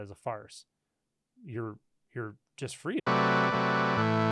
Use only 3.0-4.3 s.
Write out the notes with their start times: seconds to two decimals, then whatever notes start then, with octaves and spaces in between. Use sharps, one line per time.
3.07 C3 F#3 A3 B4 D5
3.52 C3 F#3 A3
3.97 A2 E3 A3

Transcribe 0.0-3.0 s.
is a farce, you're you're just free